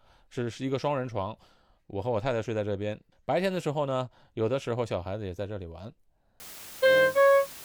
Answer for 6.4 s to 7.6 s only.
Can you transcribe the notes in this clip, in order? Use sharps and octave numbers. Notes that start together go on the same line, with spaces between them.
G2 D#3 C5
C#5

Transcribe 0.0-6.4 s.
是是一个双人床。我和我太太睡在这边。白天的时候呢，有的时候小孩子也在这里玩。